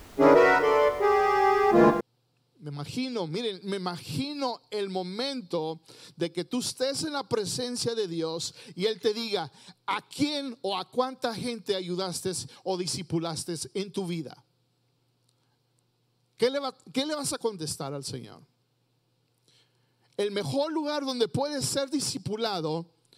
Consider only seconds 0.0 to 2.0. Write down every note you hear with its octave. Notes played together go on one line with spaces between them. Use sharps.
D#3 C#4 D4 E4 G#4
F#4 A#4 B4 E5
A4 D5 C6
G4 G#4
D2 E3 G#3 A#3 F4